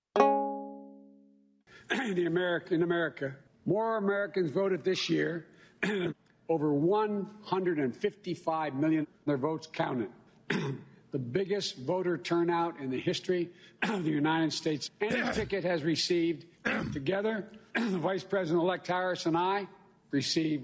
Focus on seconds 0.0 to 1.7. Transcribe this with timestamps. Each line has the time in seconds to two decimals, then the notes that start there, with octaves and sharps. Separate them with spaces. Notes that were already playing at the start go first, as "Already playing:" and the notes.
0.16 G#3 C#4